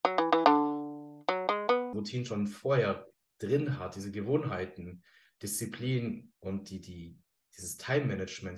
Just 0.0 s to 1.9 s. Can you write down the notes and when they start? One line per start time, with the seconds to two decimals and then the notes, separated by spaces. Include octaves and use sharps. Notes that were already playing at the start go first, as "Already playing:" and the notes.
0.05 F#3
0.18 E3
0.32 E3
0.46 D3
1.29 F#3
1.49 G#3
1.69 B3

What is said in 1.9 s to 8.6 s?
Routinen schon vorher drin hat, diese Gewohnheiten, Disziplin und die, die, dieses Time-Management,